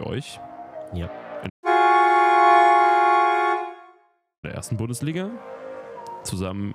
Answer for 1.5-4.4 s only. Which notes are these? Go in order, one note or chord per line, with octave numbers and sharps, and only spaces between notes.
F4 F#4 G#4 C#6